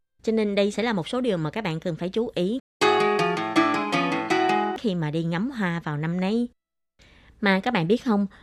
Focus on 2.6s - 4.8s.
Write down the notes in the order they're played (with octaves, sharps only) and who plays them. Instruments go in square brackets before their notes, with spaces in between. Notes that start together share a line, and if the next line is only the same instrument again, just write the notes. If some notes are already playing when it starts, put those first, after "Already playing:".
[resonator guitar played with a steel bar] A2 F#4 G#4
G#3
F3
A2
A2 D4 E4
G#3
F3 B3 C#4
A2
A2 E4 F#4
G#3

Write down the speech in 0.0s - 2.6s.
Cho nên đây sẽ là một số điều mà các bạn cần phải chú ý